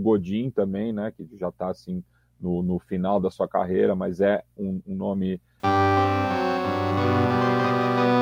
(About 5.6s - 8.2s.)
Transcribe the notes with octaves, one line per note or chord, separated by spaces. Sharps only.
G2 G4
C4
F#3
G2
B2 F#4
G3
C5
C5
B2 D#5
D#5
B3 D#5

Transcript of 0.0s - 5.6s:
Godin também, né? Que já está assim no, no final da sua carreira, mas é um, um nome